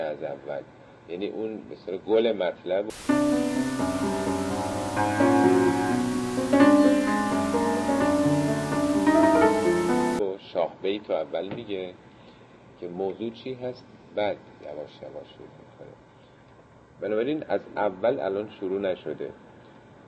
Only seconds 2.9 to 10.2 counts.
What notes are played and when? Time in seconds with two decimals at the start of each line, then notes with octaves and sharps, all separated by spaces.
3.09 C3 D4
3.32 B3
3.55 C3
3.79 F#2
4.03 G3
4.26 F#2
4.49 G#2
4.73 G#2
4.96 G#2
5.20 A#2 C#4
5.44 F#3
5.67 F#3
5.89 B2
6.13 B2
6.37 C4
6.53 C#4
6.60 G#3 D4
6.84 C4
7.07 G#3
7.31 F#2
7.54 A#3
7.77 A#3
7.89 C#4
8.00 F#2 D4
8.24 D3
8.48 A3
8.72 F#2 D4
8.95 G3
9.06 D#4
9.15 E4
9.19 F#2 D#4
9.35 A#4
9.41 G#3 A4
9.65 F3
9.89 B3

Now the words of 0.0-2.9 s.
از اول. یعنی اون مثلا گل مطلب